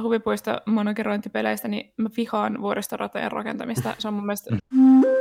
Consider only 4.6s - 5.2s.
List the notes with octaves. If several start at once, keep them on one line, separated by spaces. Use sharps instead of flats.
C4
C5